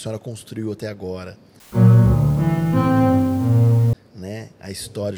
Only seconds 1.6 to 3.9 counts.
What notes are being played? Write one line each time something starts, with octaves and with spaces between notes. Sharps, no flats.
A#2 F#3
D2
E3
A2 C4
G2
A#2 A#3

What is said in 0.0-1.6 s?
senhora construiu até agora.